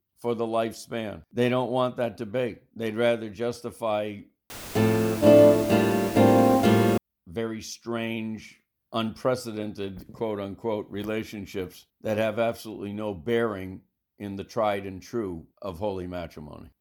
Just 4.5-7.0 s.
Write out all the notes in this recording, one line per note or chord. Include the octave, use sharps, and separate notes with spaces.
A2 F3 C4 E4 A4
A2 F3 C4 D4 E4 A4
A2 G3 A#3 D4 F4
A2 G3 A#3 C4 D4 F4
A2 G3 A#3 D4 F4